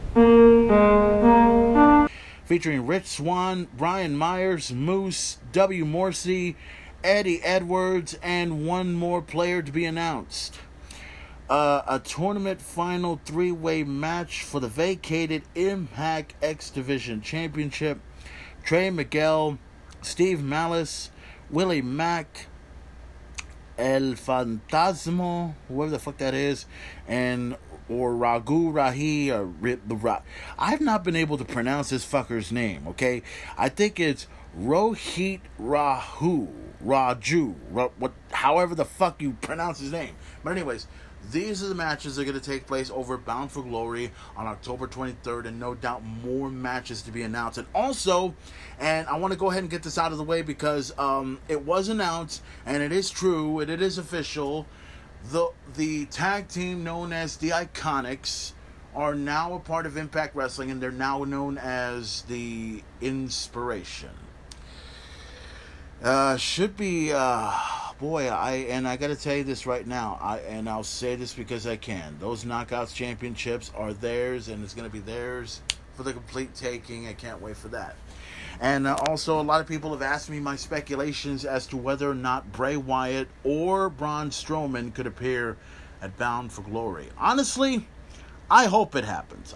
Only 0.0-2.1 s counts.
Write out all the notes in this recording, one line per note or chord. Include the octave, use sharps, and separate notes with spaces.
A#3
G#3
A#3
D4